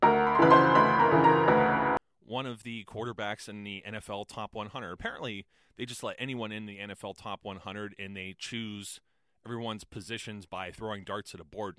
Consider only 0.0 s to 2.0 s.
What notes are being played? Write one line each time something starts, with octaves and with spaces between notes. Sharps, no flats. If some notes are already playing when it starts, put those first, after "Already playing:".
D2 A#4 A#5
B5
C6
C#3 E3 B4 B5
C5 C6
D2 B4 B5
A#4 A#5
C#3 E3
A#4 A#5
D2 B4 B5